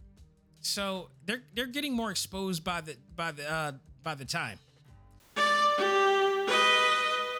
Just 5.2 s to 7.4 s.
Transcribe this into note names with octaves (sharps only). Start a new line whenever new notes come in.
D5
G4
B4 D#5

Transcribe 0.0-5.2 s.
So they're they're getting more exposed by the by the uh, by the time.